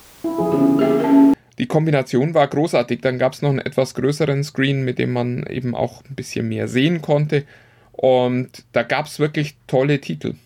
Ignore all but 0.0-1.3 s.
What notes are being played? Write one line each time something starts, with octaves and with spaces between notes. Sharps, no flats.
E4
F3 E4 G#4
D3 B3 C#4 G4
A#3 G4 G#4 E5
C#4 A#4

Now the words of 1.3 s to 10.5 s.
Die Kombination war großartig. Dann gab es noch einen etwas größeren Screen, mit dem man eben auch ein bisschen mehr sehen konnte. Und da gab es wirklich tolle Titel.